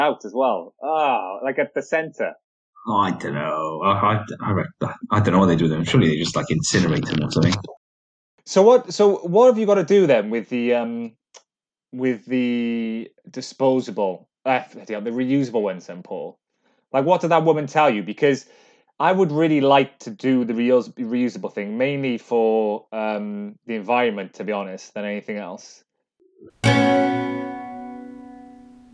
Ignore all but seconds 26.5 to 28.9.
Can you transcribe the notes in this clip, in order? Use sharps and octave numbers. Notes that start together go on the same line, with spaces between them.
B3 C#4 F#4